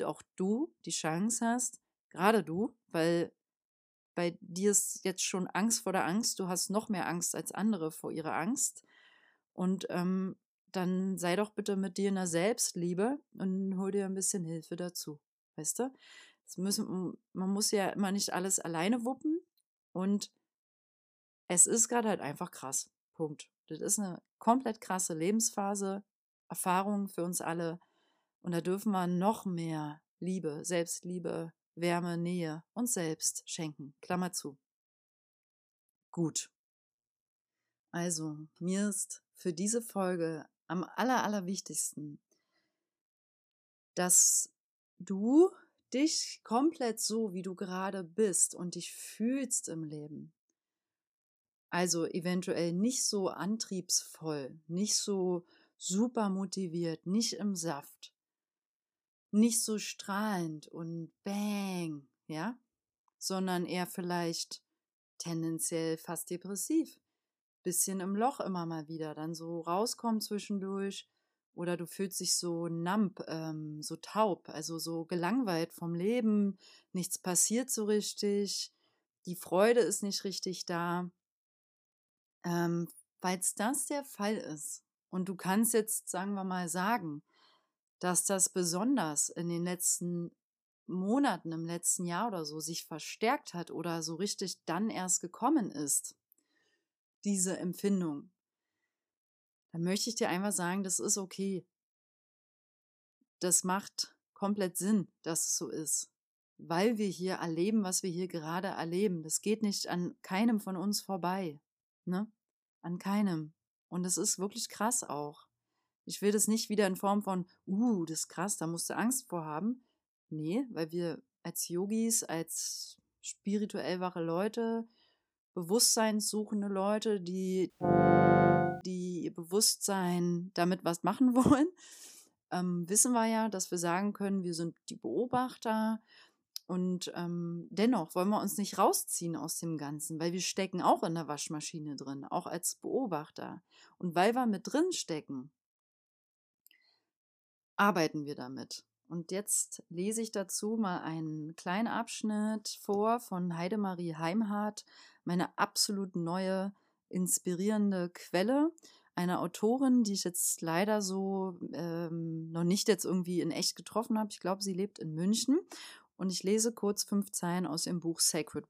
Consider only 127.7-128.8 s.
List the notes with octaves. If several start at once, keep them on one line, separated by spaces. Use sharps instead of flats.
G1 D3 F3 F#5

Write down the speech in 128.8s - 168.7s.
die ihr Bewusstsein damit was machen wollen, ähm, wissen wir ja, dass wir sagen können, wir sind die Beobachter und ähm, dennoch wollen wir uns nicht rausziehen aus dem Ganzen, weil wir stecken auch in der Waschmaschine drin, auch als Beobachter. Und weil wir mit drin stecken, arbeiten wir damit. Und jetzt lese ich dazu mal einen kleinen Abschnitt vor von Heidemarie Heimhardt, meine absolut neue, inspirierende Quelle. Eine Autorin, die ich jetzt leider so ähm, noch nicht jetzt irgendwie in echt getroffen habe. Ich glaube, sie lebt in München und ich lese kurz fünf Zeilen aus ihrem Buch Sacred